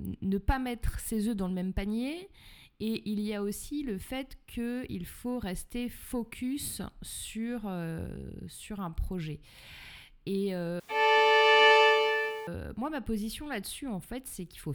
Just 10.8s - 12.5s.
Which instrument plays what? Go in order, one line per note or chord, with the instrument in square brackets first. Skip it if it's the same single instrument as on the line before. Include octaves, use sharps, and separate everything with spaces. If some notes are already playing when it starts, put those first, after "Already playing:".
[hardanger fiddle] A4 D5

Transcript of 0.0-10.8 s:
ne pas mettre ses œufs dans le même panier et il y a aussi le fait qu'il faut rester focus sur, sur un projet. Et